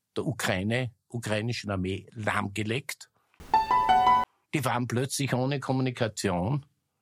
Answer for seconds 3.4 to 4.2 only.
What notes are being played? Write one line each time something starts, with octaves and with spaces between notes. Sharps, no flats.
A5
B5
F#5
B5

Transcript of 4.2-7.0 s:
Die waren plötzlich ohne Kommunikation.